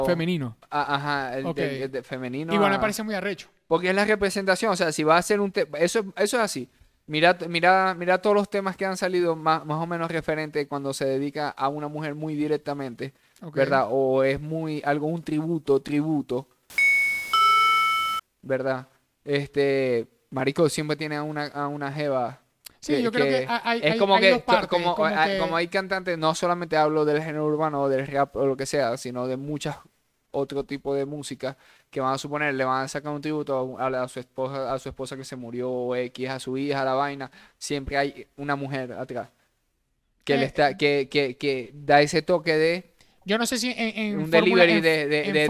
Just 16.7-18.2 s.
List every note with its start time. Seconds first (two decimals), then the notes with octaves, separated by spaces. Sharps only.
16.78 C#7
17.33 E6